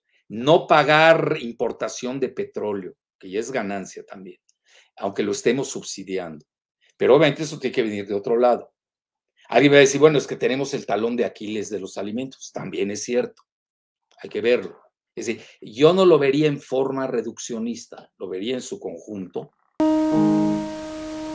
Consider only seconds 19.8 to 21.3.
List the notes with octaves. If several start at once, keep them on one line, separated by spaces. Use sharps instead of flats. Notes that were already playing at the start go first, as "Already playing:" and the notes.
Already playing: D#4
D#3 G#3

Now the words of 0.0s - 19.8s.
no pagar importación de petróleo, que ya es ganancia también, aunque lo estemos subsidiando. Pero obviamente eso tiene que venir de otro lado. Alguien va a decir, bueno, es que tenemos el talón de Aquiles de los alimentos. También es cierto. Hay que verlo. Es decir, yo no lo vería en forma reduccionista, lo vería en su conjunto,